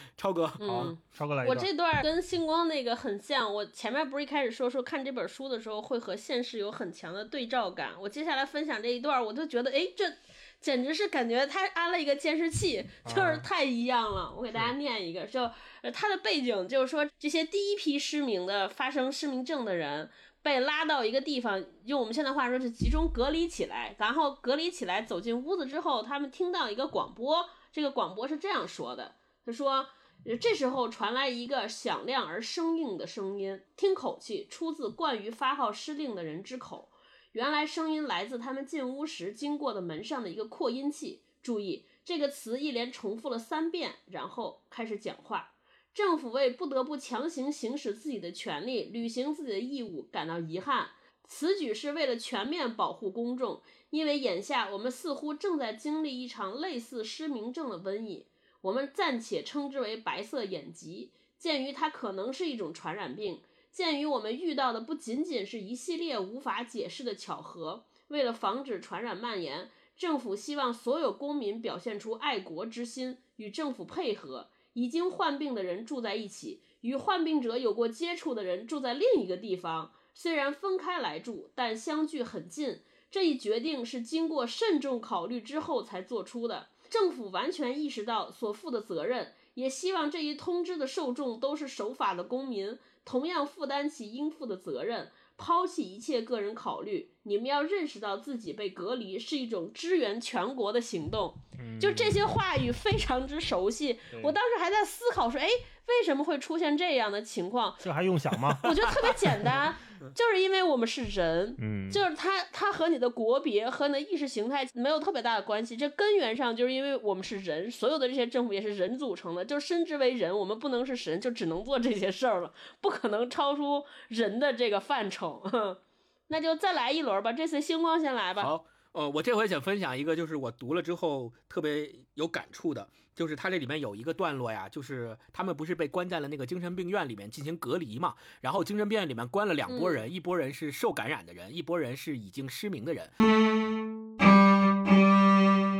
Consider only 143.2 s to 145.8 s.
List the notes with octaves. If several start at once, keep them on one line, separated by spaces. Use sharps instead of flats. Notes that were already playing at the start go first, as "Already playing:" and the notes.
Already playing: A3
G3
G3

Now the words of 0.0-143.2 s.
超哥，好，超哥来。我这段跟星光那个很像，我前面不是一开始说说看这本书的时候会和现实有很强的对照感。我接下来分享这一段，我就觉得，哎，这简直是感觉他安了一个监视器，就是太一样了。我给大家念一个，就他的背景就是说，这些第一批失明的发生失明症的人。被拉到一个地方，用我们现在话说是集中隔离起来，然后隔离起来走进屋子之后，他们听到一个广播，这个广播是这样说的：他说，这时候传来一个响亮而生硬的声音，听口气出自惯于发号施令的人之口。原来声音来自他们进屋时经过的门上的一个扩音器。注意这个词一连重复了三遍，然后开始讲话。政府为不得不强行行使自己的权利、履行自己的义务感到遗憾。此举是为了全面保护公众，因为眼下我们似乎正在经历一场类似失明症的瘟疫，我们暂且称之为白色眼疾。鉴于它可能是一种传染病，鉴于我们遇到的不仅仅是一系列无法解释的巧合，为了防止传染蔓延，政府希望所有公民表现出爱国之心，与政府配合。已经患病的人住在一起，与患病者有过接触的人住在另一个地方。虽然分开来住，但相距很近。这一决定是经过慎重考虑之后才做出的。政府完全意识到所负的责任，也希望这一通知的受众都是守法的公民，同样负担起应负的责任，抛弃一切个人考虑。你们要认识到自己被隔离是一种支援全国的行动。就这些话语非常之熟悉，我当时还在思考说，哎，为什么会出现这样的情况？这还用想吗？我觉得特别简单，就是因为我们是人，嗯，就是他他和你的国别和你的意识形态没有特别大的关系，这根源上就是因为我们是人，所有的这些政府也是人组成的，就深知为人，我们不能是神，就只能做这些事儿了，不可能超出人的这个范畴。那就再来一轮吧，这次星光先来吧。好。呃，我这回想分享一个，就是我读了之后特别有感触的。就是它这里面有一个段落呀，就是他们不是被关在了那个精神病院里面进行隔离嘛？然后精神病院里面关了两拨人，一拨人是受感染的人，一拨人是已经失明的人。